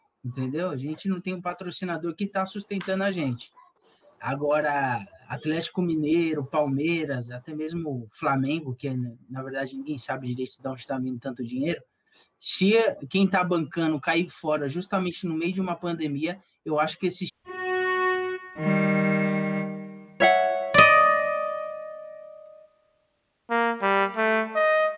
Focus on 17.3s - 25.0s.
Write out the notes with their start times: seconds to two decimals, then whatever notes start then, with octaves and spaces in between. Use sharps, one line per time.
17.49 F#4
18.59 D#3 G3
20.20 C#5 E5 F#5
20.74 D5 D#5
23.51 A#3
23.82 G3
24.17 A3
24.56 D#5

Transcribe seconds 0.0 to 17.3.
entendeu? A gente não tem um patrocinador que está sustentando a gente. Agora, Atlético Mineiro, Palmeiras, até mesmo Flamengo, que na verdade ninguém sabe direito de onde está vindo tanto dinheiro, se quem está bancando cair fora justamente no meio de uma pandemia, eu acho que esses